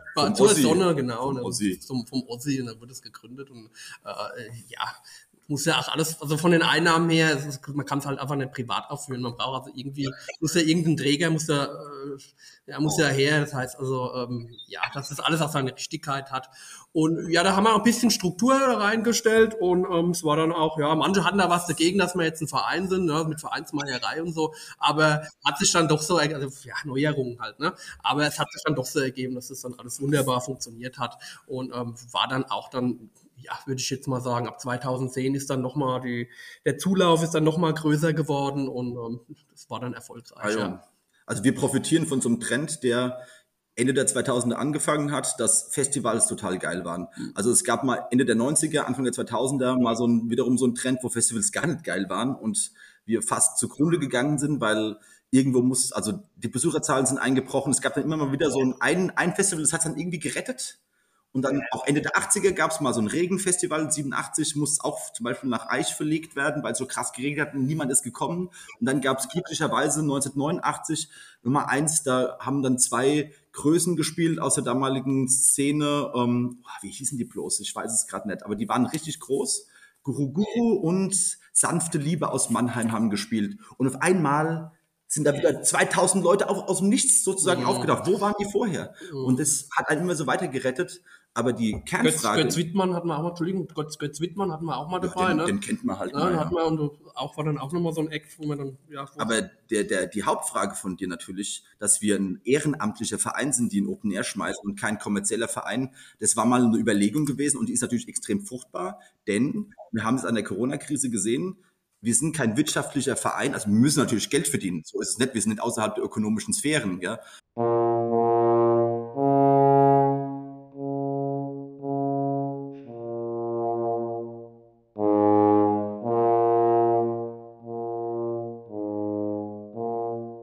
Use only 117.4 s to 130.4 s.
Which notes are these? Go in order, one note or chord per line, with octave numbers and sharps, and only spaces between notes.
A#2
A#2
C#3
C#3
C#3
A#2
G#2
A#2
A#2
G#2
A#2